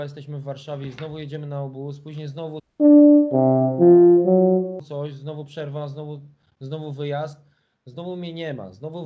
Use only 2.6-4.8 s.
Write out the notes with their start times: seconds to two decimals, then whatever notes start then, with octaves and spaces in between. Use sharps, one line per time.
2.80 D4
3.32 C3
3.80 F3
4.25 F#3